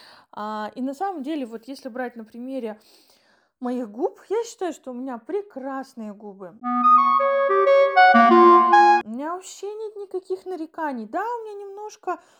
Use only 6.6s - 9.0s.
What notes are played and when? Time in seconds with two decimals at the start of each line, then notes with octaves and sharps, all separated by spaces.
6.64 B3
6.83 D#6
6.98 C#6
7.20 C#5
7.49 G4
7.67 C#5
7.97 F#5
8.14 A#3
8.31 F4
8.73 G#5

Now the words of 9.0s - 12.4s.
У меня вообще нет никаких нареканий. Да, у меня немножко